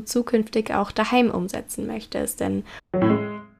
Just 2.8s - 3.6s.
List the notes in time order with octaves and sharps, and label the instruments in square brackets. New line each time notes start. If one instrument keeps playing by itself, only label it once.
[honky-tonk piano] F#3
A2
G#3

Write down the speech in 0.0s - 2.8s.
zukünftig auch daheim umsetzen möchtest. Denn